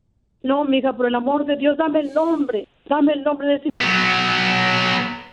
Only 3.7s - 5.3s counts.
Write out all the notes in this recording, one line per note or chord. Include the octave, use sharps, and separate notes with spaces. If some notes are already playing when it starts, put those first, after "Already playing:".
F#3 B3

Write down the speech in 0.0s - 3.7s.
No, mija, por el amor de Dios, dame el nombre, dame el nombre de ese